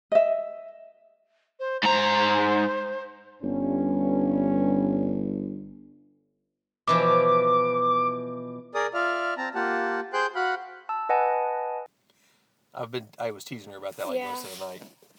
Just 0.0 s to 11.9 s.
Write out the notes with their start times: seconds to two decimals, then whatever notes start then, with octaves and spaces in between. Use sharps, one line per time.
0.12 D#5 E5
1.59 C5
1.84 G#2 C5 A#5
3.43 G1 G2 C#4
6.87 B2 E3 F3 D6
8.75 G#4 A#4 D5 D#6
8.94 F4 D5 E5 F5 F6
9.37 C4 A5 A#5
9.55 A#3 F4 G4 F#5 A5
10.13 G#4 C5 G5 C6 F#6 G6
10.35 F#4 F5 F#5 B5 F#6
10.89 A5 E6
11.09 B4 D#5 F#5 G#5 A5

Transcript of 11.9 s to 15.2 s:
I've been. I was teasing her about that like Yeah. most of the night,